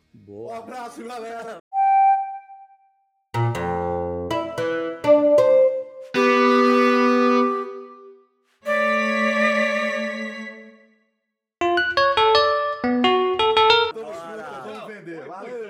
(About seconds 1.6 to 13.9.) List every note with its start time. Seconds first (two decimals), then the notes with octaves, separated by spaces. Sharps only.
1.74 G5
3.34 A#2
3.55 F2
4.31 E4
4.58 E3
5.04 D4
5.38 C5
6.15 B3 G4
8.66 A3 C#5 D5 B6
11.61 F4
11.77 F#6
11.97 C#5
12.17 A4
12.35 D5
12.84 B3
13.04 F#4
13.39 A4
13.57 A4
13.70 A#4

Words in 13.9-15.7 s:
Tamo junto, vamos vender. Muito Valeu.